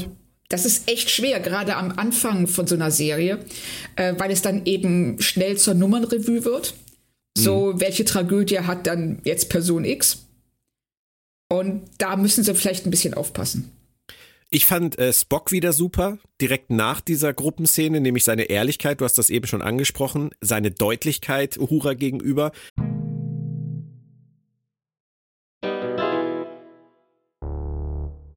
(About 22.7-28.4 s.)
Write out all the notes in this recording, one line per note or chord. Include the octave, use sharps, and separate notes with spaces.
B2 D#3 G#3 A#3
G3 B3 D#4
B2
E4 F4 G#4
E3
D1